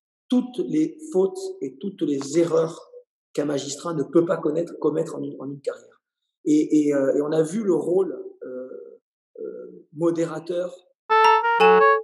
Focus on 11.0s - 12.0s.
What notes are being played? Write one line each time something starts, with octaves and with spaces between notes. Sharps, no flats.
A4
A#5
A#4
F#3 A4 G#5 E7
C#5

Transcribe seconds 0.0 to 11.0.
toutes les fautes et toutes les erreurs qu'un magistrat ne peut pas connaître, commettre en une, en une carrière. Et, et, euh, et, on a vu le rôle euh, euh, modérateur,